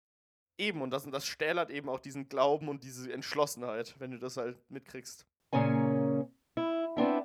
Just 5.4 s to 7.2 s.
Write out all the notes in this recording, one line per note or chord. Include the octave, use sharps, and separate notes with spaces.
A#2 C#3 A#3 C#4 G#5
E4
B3 C4 D4 E4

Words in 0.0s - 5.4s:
Eben, und das, das stählert eben auch diesen Glauben und diese Entschlossenheit, wenn du das halt mitkriegst.